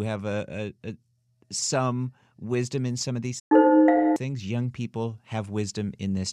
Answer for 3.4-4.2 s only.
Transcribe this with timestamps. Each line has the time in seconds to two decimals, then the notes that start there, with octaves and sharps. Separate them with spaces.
3.51 D#4 A4 C5
3.88 F5